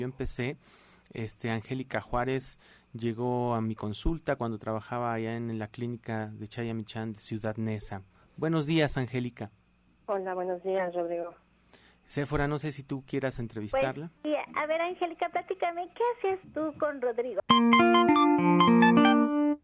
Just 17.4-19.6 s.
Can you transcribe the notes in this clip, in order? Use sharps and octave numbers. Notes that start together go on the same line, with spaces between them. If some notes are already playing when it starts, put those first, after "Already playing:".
A#3 C6
C6
F4
C6
D4
D6
F3
C6
A#3
A5
D4
G5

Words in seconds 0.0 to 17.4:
empecé. Este, Angélica Juárez llegó a mi consulta cuando trabajaba allá en la clínica de Chayamichán de Ciudad Neza. Buenos días, Angélica. Hola, buenos días, Rodrigo. Séfora, no sé si tú quieras entrevistarla. Pues, a ver, Angélica, platícame, ¿qué hacías tú con Rodrigo?